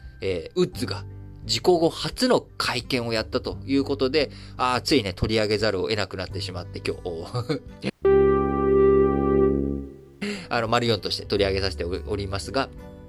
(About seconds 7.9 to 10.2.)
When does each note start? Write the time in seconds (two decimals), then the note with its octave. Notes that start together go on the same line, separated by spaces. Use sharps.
8.05 C#2 G4